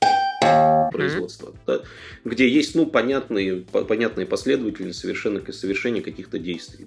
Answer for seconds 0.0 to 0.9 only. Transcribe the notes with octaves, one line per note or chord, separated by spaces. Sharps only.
G5
D#2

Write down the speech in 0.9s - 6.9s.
производства, да, где есть ну, понятные, понятные последовательность совершенно, совершения каких-то действий.